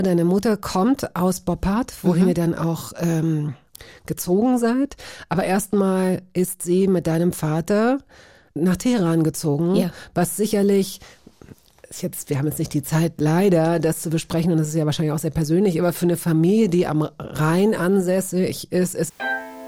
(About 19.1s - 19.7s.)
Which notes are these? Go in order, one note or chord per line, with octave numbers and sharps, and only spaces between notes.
C4 E4 A4 G5